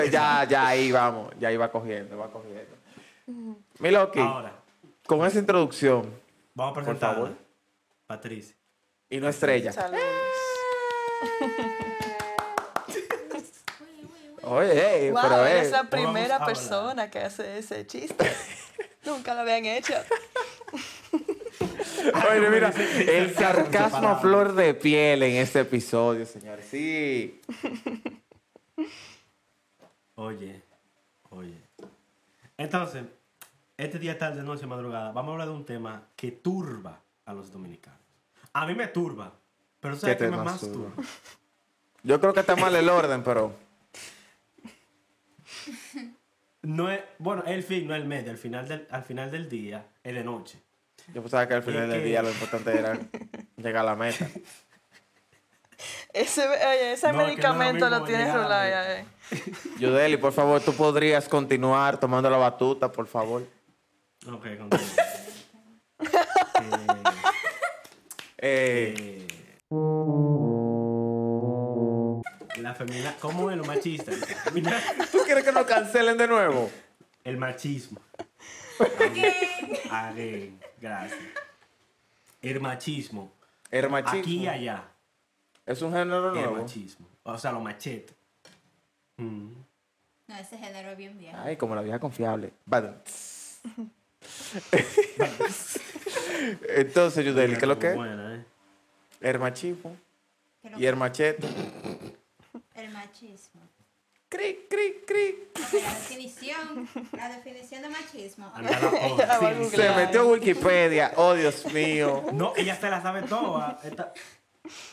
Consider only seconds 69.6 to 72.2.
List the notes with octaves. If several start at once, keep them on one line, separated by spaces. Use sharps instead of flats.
D#3
D3
A#2
B2
A#2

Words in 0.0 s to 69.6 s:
Ya, ya ahí vamos, ya iba cogiendo, va cogiendo. Mi Loki, Ahora, con esa introducción, vamos a Por presentar favor. Patricia. y no estrella. Saludos. Oye, Wow, pero eh, es la primera persona que hace ese chiste. Nunca lo habían hecho. Oye, mira, el sarcasmo a flor de piel en este episodio, señores. Sí. Oye, oye. Entonces, este día tarde, noche, madrugada, vamos a hablar de un tema que turba a los dominicanos. A mí me turba, pero ¿sabes ¿Qué qué me más turba? turba? Yo creo que está mal el orden, pero No es, bueno, el fin, no el medio. Al final del, al final del día es de noche. Yo pensaba que al final del día lo importante era llegar a la meta. Ese, oye, ese No, no lo medicamento lo tiene llegar a la Rulaya. eh. Yudeli, por favor, tú podrías continuar tomando la batuta, por favor. Ok, continúa. Eh, Eh,